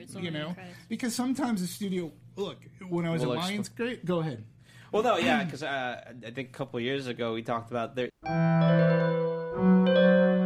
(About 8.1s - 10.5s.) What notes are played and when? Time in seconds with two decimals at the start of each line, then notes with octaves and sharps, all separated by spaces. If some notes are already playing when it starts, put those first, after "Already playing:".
8.26 E3 G5
8.61 D5
8.68 C5
8.79 B4
8.90 B4
9.00 B4
9.53 F#3
9.87 C5
9.96 F#3 D5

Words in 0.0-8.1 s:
It's only you know, the because sometimes the studio. Look, when I was Well, at expl- Lionsgate, go ahead. Well, no, yeah, because uh, I think a couple of years ago we talked about there.